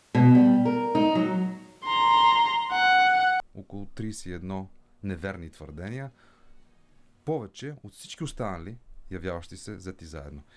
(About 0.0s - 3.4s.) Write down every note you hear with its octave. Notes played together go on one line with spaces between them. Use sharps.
B2
G3
A#4
D#4
F#3
A#5 C6
F#5